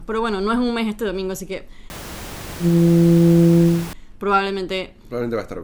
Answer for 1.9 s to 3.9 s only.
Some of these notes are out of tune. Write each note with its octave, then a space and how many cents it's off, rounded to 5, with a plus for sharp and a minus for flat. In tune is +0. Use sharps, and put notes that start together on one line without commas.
E3 +45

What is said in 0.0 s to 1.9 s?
Pero bueno, no es un mes este domingo, así que